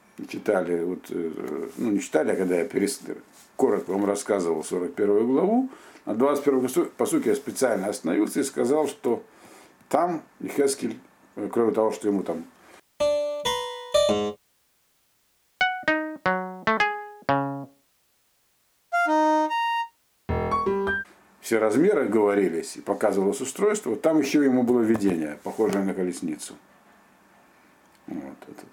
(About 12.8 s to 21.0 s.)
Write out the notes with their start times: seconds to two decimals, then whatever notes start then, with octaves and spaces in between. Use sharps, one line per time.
13.00 D4
13.45 B4 A#5 C6
13.94 D5 D#5
14.09 G#2
15.61 F#5
15.88 D#4
16.26 F#3
16.67 A3
16.80 G#4
17.29 C#3
18.93 F5
19.07 D#4
19.50 A#5
20.29 E1
20.51 C#6
20.66 G3
20.87 G6